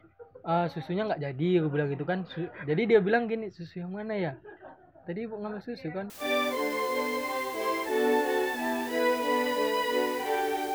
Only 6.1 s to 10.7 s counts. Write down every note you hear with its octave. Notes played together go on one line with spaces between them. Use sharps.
B3 D4 G4 D5 D6
A3 D4 F#4 A4 C5 C6
B3 D4 A4
C4 G4
A3 E4 G4 C5 C6
B3 D4 F#4 A4 A5
C4 F#4 A4
B3 E4 G4
B3 E4 A4 B4 B5
B3 D4 A4 B4 B5
A3 D4 A4
B3 D4 F#4 A4
D4 F#4 G4 A4 G5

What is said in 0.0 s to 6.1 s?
"Ah, susunya nggak jadi aku bilang gitu kan. Su- jadi dia bilang gini susu yang mana ya? Tadi ibu ngambil susu kan?